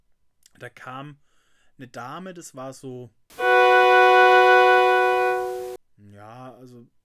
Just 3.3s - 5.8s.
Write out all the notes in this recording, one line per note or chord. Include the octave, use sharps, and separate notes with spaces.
F#4 B4